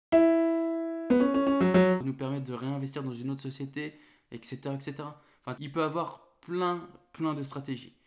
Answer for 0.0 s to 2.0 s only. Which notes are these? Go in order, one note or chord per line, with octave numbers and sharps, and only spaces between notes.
E4
B3
C#4
C#4
C#4
F#3
F#3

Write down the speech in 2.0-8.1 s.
nous permettre de réinvestir dans une autre société, etc. etc. Enfin, il peut avoir plein, plein de stratégies.